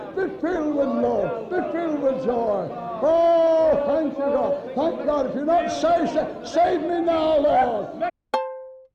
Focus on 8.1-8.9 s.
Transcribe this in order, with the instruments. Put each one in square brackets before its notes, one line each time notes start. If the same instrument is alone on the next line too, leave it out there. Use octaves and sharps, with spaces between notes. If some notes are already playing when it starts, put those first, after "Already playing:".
[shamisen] C5 A5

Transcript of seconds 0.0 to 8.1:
Be filled with love. Be filled with joy. Oh, thank you, God. Thank God. If you're not saved, sa- save me now, Lord.